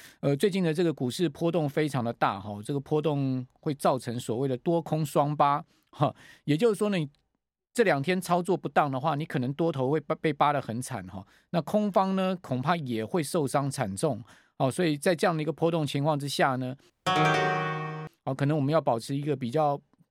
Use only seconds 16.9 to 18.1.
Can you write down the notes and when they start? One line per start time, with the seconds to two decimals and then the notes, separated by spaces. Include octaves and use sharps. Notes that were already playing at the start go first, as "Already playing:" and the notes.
17.06 F#3
17.16 D#3
17.25 G4
17.34 F#4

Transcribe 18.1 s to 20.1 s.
哦，可能我们要保持一个比较。